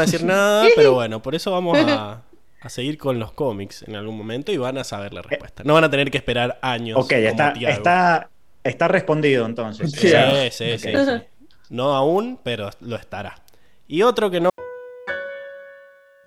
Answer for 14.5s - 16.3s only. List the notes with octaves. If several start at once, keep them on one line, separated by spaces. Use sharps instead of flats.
B4
C#5 F#6 G#6 A6 C#7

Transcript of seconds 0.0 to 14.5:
a decir nada, pero bueno, por eso vamos a, a, seguir con los cómics en algún momento y van a saber la respuesta. No van a tener que esperar años. Ok, está, está, está, respondido entonces. Sí, sí, sí, No aún, pero lo estará. Y otro que no